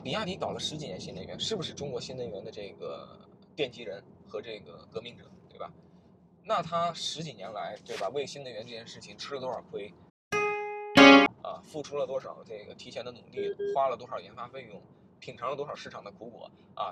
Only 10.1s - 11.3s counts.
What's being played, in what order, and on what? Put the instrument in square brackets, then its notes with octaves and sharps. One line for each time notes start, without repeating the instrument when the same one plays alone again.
[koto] G#4
[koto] G3 F4 G#4 [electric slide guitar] C#4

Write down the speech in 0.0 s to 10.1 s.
比亚迪搞了十几年新能源，是不是中国新能源的这个？奠基人和这个革命者，对吧？那他十几年来，对吧？为新能源这件事情吃了多少亏